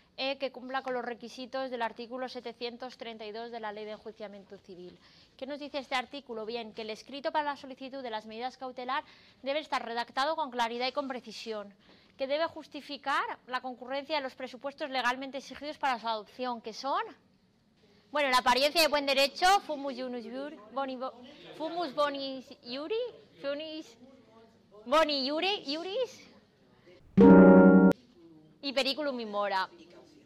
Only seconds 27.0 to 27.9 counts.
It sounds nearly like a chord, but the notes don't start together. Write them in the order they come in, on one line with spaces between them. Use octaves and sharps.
G3 A#4 C#4 D#4 F#3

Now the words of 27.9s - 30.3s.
y periculum immora